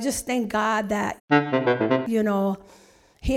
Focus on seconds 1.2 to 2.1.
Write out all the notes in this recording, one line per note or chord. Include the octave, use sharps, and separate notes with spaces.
D3
C3
B2
A2
C3